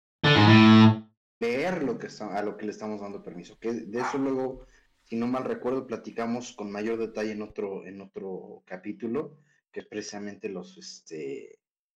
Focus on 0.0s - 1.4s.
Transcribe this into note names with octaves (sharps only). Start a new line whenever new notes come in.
D3
G#2
A2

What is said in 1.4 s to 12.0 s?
leer lo que a lo que le estamos dando permiso. Que de eso luego, si no mal recuerdo, platicamos con mayor detalle en otro, en otro capítulo, que es precisamente los, este,